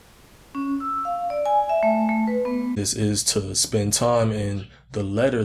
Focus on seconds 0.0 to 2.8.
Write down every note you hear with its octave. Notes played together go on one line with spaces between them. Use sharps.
C#4
E6
F5
D5
G#5
E5
A3
A3
B4
B3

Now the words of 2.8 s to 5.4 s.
this is to spend time in the letter